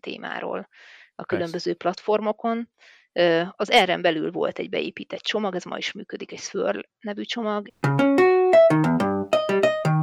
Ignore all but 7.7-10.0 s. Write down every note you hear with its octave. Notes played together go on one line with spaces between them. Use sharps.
C#3
C#4
F#4
E5
D#3
E2
G2
D#5
G3
D#5
D#3